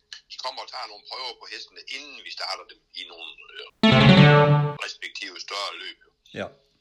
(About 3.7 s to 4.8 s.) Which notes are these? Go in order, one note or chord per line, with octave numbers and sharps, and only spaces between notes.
A3
C3
C#3
F#3
D3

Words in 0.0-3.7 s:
de kommer og tager nogle prøver på hestene, inden vi starter dem i nogle øh,